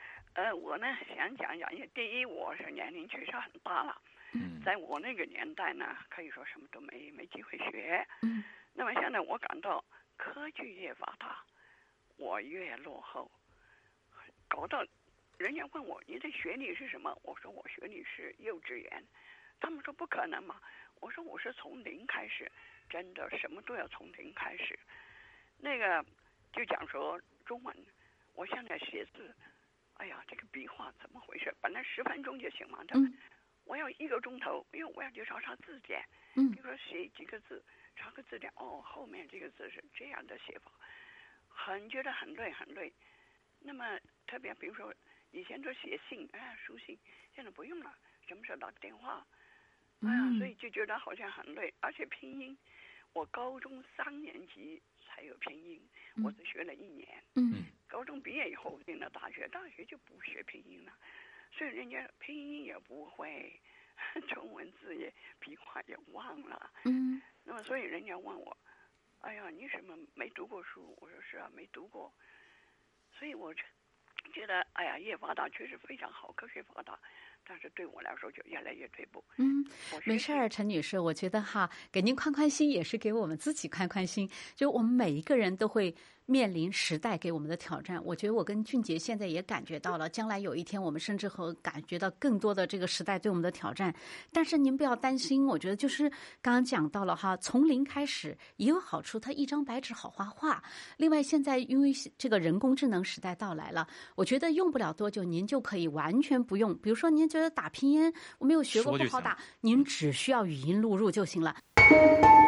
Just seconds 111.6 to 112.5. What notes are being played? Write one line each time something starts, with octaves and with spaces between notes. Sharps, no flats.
C#7
D#4
A5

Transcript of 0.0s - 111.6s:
呃，我呢想讲讲，因为第一我是年龄确实很大了，嗯在我那个年代呢，可以说什么都没没机会学。嗯那么现在我感到科技越发达，我越落后，搞到人家问我你的学历是什么？我说我学历是幼稚园，他们说不可能嘛。我说我是从零开始，真的什么都要从零开始。那个就讲说中文，我现在写字，哎呀，这个笔画怎么回事？本来十分钟就写完的，嗯我要一个钟头，因为我要去查查字典。嗯比如说写几个字，查个字典，哦，后面这个字是这样的写法，很觉得很累很累。那么特别比如说以前都写信，哎，书信，现在不用了，什么时候打个电话？哎呀，嗯所以就觉得好像很累，而且拼音，我高中三年级才有拼音，我只学了一年。嗯高中毕业以后进了大学，大学就不学拼音了，所以人家拼音也不会，中文字也笔画也忘了。嗯那么所以人家问我，哎呀，你什么没读过书？我说是啊，没读过。所以我这觉得，哎呀，越发达确实非常好，科学发达，但是对我来说就越来越退步。嗯，没事儿，陈女士，我觉得哈，给您宽宽心也是给我们自己宽宽心。就我们每一个人都会面临时代给我们的挑战。我觉得我跟俊杰现在也感觉到了，将来有一天我们甚至会感觉到更多的这个时代对我们的挑战。但是您不要担心，我觉得就是刚刚讲到了哈，从零开始也有好处，它一张白纸好画画。另外，现在因为这个人工智能时代到来了，我觉得用不了多久，您就可以完全不用。比如说，您觉得打拼音我没有学过不好打，您只需要语音录入就行了。